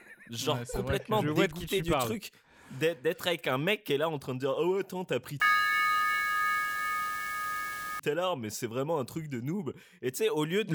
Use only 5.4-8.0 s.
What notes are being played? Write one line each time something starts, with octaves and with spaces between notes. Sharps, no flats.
D#6 G#6 A6 C#7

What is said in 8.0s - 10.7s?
telle arme mais c'est vraiment un truc de noob et tu sais au lieu de,